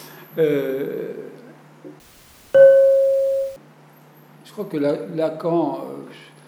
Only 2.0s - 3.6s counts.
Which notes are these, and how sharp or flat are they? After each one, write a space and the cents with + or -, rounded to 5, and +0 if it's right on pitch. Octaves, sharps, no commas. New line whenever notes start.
C#5 -40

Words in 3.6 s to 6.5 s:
je crois que Lacan, euh,